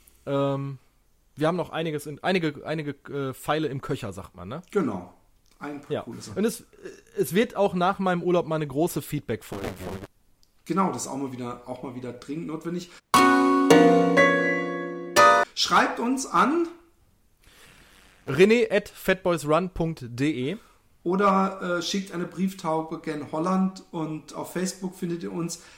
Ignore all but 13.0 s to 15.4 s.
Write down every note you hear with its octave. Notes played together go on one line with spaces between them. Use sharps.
B3 C#4 F#4 C#6
F3 B3 D4 A#4
C#5 B6
A#3 G#4 B4 D5 D#6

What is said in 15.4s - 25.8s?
Schreibt uns an rené at fatboysrun.de oder äh, schickt eine Brieftaube gen Holland und auf Facebook findet ihr uns.